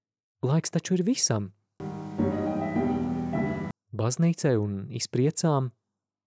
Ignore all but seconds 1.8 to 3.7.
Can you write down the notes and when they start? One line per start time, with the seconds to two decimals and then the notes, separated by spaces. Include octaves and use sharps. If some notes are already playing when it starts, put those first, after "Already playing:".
Already playing: G#2 D#3 G3
2.18 G#2 E3 G3 C#5
2.32 D#5
2.47 G5
2.61 E5
2.75 E2 B2 G3 G5
3.33 G2 E3 G3 E5